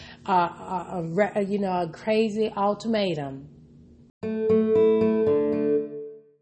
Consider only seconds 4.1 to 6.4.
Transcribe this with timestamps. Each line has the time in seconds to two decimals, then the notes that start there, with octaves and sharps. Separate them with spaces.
4.23 A3
4.49 A3
4.75 E4
5.01 A3
5.27 D3
5.52 A3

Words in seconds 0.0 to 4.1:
uh, uh, you know, a crazy ultimatum.